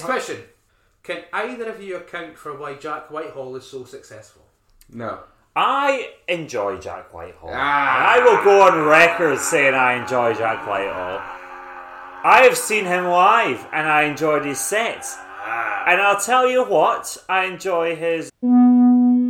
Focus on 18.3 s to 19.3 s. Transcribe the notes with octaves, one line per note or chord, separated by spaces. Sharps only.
B3